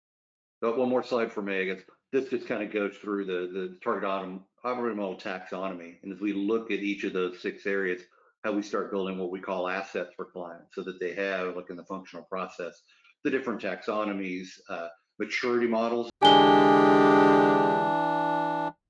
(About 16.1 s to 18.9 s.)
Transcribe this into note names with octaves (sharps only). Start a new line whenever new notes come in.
D3 E3 G#3 D4 G4 G#5 G7